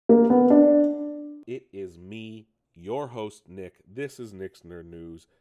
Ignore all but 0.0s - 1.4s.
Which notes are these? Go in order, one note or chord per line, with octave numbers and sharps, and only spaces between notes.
A#3
B3
D4